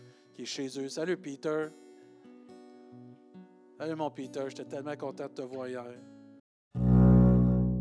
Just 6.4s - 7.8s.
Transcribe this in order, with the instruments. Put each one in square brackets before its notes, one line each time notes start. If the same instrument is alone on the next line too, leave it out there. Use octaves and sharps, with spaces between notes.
[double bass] B1